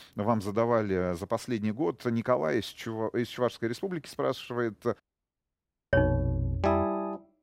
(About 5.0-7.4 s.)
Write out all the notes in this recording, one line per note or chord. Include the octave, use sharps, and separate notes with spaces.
A#1 F2 B2 D#4 C#5
G3 E4 G#5 A5 D#6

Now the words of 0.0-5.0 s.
вам задавали за последний год. Николай из Чува из Чувашской республики спрашивает,